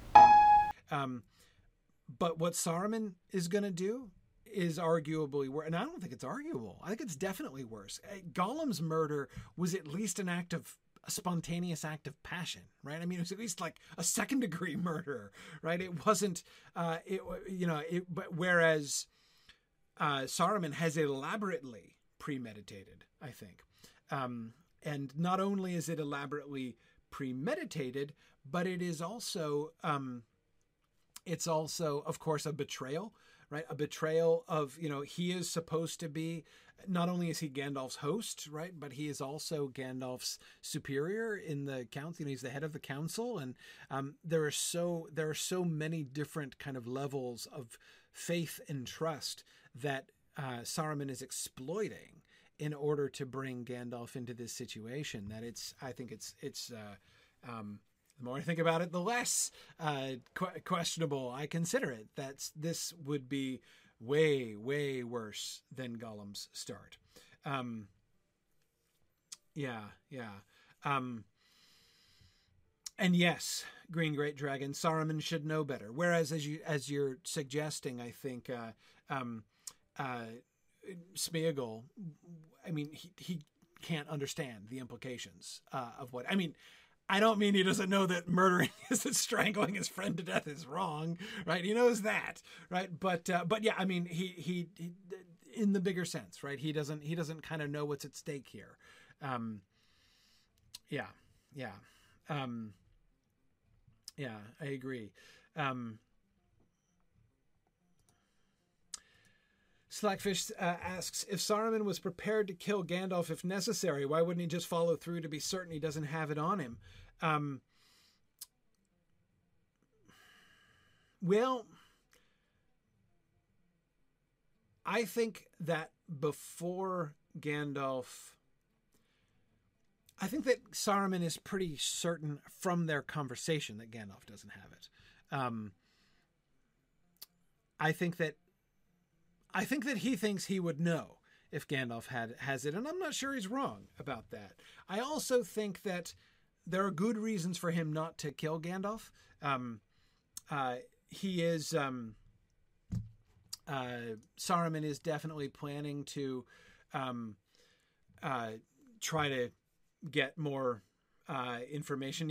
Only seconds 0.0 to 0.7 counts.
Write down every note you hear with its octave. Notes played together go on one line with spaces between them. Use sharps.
G#5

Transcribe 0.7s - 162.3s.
Um, but what Saruman is going to do is arguably worse, and I don't think it's arguable. I think it's definitely worse. Uh, Gollum's murder was at least an act of a spontaneous act of passion, right? I mean, it was at least like a second degree murder, right? It wasn't, uh, it you know, it, but whereas uh, Saruman has elaborately premeditated, I think. Um, and not only is it elaborately premeditated, but it is also um, it's also, of course, a betrayal, right? A betrayal of, you know, he is supposed to be, not only is he Gandalf's host, right? But he is also Gandalf's superior in the council. You know, he's the head of the council. And um, there are so, there are so many different kind of levels of faith and trust that uh, Saruman is exploiting in order to bring Gandalf into this situation. That it's, I think it's, it's, uh, um, the more I think about it, the less uh, qu- questionable I consider it. That this would be way, way worse than Gollum's start. Um, yeah, yeah. Um, and yes, Green Great Dragon, Saruman should know better. Whereas, as you as you're suggesting, I think uh, um, uh, Smeagol, I mean, he he can't understand the implications uh, of what I mean. I don't mean he doesn't know that murdering is that strangling his friend to death is wrong, right? He knows that, right? But uh, but yeah, I mean he, he he in the bigger sense, right? He doesn't he doesn't kind of know what's at stake here. Um, yeah, yeah, um, yeah. I agree. Um, Slackfish uh, asks if Saruman was prepared to kill Gandalf if necessary, why wouldn't he just follow through to be certain he doesn't have it on him? Um, well, I think that before Gandalf, I think that Saruman is pretty certain from their conversation that Gandalf doesn't have it. Um, I think that I think that he thinks he would know if Gandalf had has it, and I'm not sure he's wrong about that. I also think that there are good reasons for him not to kill Gandalf. Um, uh, he is um, uh, Saruman is definitely planning to um, uh, try to get more uh, information.